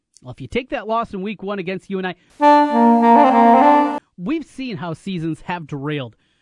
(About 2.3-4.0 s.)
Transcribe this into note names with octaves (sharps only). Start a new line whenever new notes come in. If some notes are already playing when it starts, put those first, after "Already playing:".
D4
A#3
A#3
D4
C4
A#3
C4
D4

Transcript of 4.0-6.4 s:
we've seen how seasons have derailed